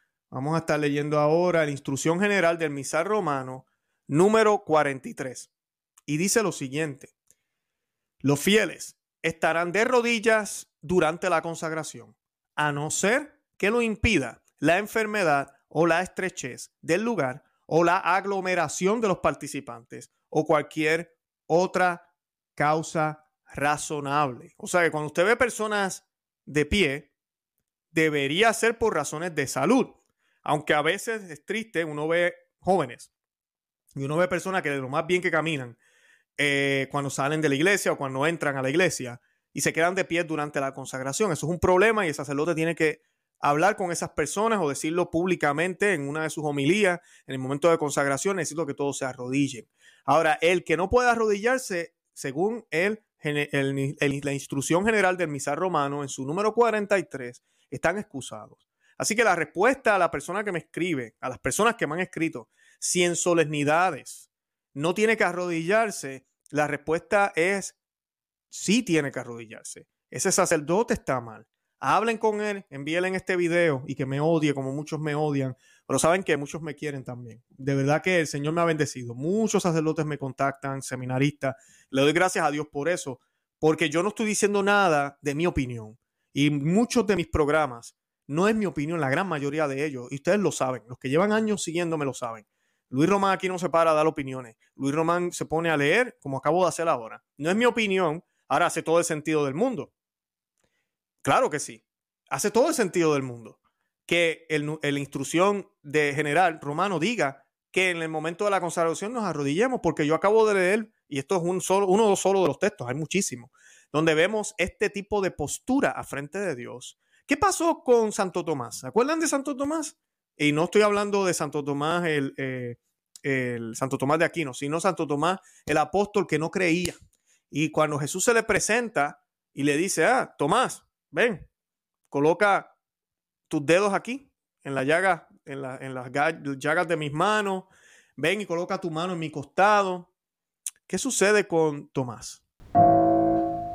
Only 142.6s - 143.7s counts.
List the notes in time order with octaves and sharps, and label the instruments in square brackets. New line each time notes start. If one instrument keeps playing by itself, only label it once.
[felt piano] A1 A2 [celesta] F5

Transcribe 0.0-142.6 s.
Vamos a estar leyendo ahora la instrucción general del misal romano número 43. Y dice lo siguiente. Los fieles estarán de rodillas durante la consagración, a no ser que lo impida la enfermedad o la estrechez del lugar o la aglomeración de los participantes o cualquier otra causa razonable. O sea que cuando usted ve personas de pie, debería ser por razones de salud. Aunque a veces es triste, uno ve jóvenes y uno ve personas que de lo más bien que caminan eh, cuando salen de la iglesia o cuando entran a la iglesia y se quedan de pie durante la consagración. Eso es un problema y el sacerdote tiene que hablar con esas personas o decirlo públicamente en una de sus homilías, en el momento de consagración, necesito que todos se arrodillen. Ahora, el que no puede arrodillarse, según la instrucción general del misal romano en su número 43, están excusados. Así que la respuesta a la persona que me escribe, a las personas que me han escrito, si en solemnidades no tiene que arrodillarse, la respuesta es sí tiene que arrodillarse. Ese sacerdote está mal. Hablen con él, envíenle en este video y que me odie como muchos me odian, pero saben que muchos me quieren también. De verdad que el Señor me ha bendecido. Muchos sacerdotes me contactan, seminaristas. Le doy gracias a Dios por eso, porque yo no estoy diciendo nada de mi opinión. Y muchos de mis programas no es mi opinión, la gran mayoría de ellos, y ustedes lo saben, los que llevan años siguiéndome lo saben. Luis Román aquí no se para a dar opiniones. Luis Román se pone a leer como acabo de hacer ahora. No es mi opinión, ahora hace todo el sentido del mundo. Claro que sí, hace todo el sentido del mundo. Que la instrucción de general romano diga que en el momento de la consagración nos arrodillemos, porque yo acabo de leer, y esto es un solo, uno solo de los textos, hay muchísimos, donde vemos este tipo de postura a frente de Dios. ¿Qué pasó con Santo Tomás? ¿Se acuerdan de Santo Tomás? Y no estoy hablando de Santo Tomás, el, eh, el Santo Tomás de Aquino, sino Santo Tomás, el apóstol que no creía. Y cuando Jesús se le presenta y le dice, ah, Tomás, ven, coloca tus dedos aquí, en la llaga, en, en las llagas de mis manos, ven y coloca tu mano en mi costado. ¿Qué sucede con Tomás?